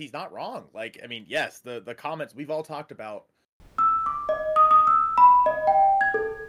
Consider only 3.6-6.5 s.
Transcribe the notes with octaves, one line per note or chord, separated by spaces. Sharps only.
E6
D6
D#5
D#6
D#6
E6
B5
D#5
G5
G#6
A4